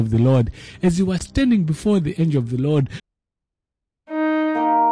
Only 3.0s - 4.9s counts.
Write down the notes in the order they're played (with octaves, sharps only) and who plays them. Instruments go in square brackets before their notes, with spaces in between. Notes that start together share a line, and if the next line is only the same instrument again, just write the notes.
[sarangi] D#4
[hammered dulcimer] A#3 G4 A#4